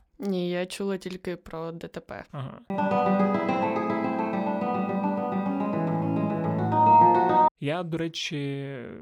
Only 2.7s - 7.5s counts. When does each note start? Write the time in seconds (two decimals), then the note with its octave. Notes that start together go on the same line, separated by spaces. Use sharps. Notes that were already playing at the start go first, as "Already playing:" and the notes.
Already playing: G3
2.78 D4
2.91 B3
3.06 G3
3.19 G#4
3.34 E4
3.49 C4
3.62 A3
3.76 G#4
3.90 E4
4.04 C4
4.19 A3
4.33 G3
4.46 D4
4.61 B3
4.74 G3
4.89 G3
5.03 D4
5.17 B3
5.32 G3
5.46 C#4
5.60 G#3
5.73 E3
5.87 A2
6.02 C#4
6.16 G#3
6.30 E3
6.44 A2
6.58 F#4
6.72 D#4
6.86 A#3
7.01 F3
7.15 F#4
7.29 D#4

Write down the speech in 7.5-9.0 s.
Я, до речі,